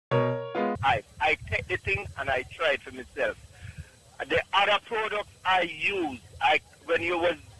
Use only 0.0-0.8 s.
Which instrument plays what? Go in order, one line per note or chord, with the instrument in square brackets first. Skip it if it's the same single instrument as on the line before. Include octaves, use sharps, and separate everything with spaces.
[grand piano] B2 A#4 C#5
G#3 B3 F4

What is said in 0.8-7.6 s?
hype. I take the thing and I try it for myself. The other products I use, I when you was